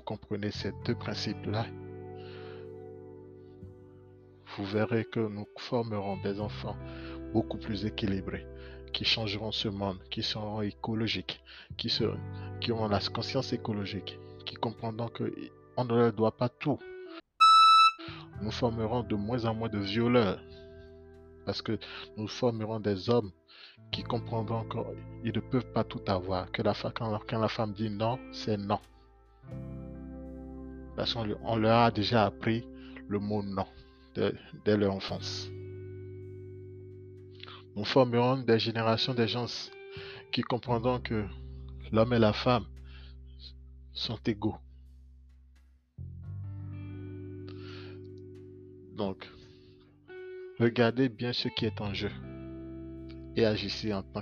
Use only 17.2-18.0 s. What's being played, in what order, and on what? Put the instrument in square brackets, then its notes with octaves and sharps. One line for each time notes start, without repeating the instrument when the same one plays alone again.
[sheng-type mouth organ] E6